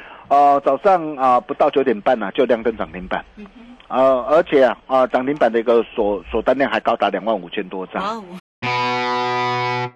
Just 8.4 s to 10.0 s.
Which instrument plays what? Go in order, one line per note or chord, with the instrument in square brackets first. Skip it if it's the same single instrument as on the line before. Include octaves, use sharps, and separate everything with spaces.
[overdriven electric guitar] B2 B3